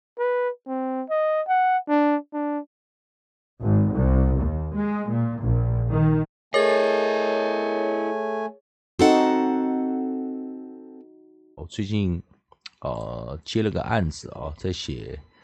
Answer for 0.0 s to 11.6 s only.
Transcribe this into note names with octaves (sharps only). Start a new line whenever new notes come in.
B4
C4
D#5
F#5
D4
D4
G#1
C2
D#2
G#3
A#2
A#1
D#3
A3 E4 G#4 A#4 C#5 D#5 G#5 A6
C4 D#4 F#4 A4 F#5